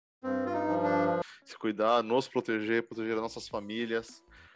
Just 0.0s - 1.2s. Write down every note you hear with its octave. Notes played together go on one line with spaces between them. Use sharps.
G2 C4
F4
D#4
F3
D4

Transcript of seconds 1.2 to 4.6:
se cuidar, nos proteger, proteger as nossas famílias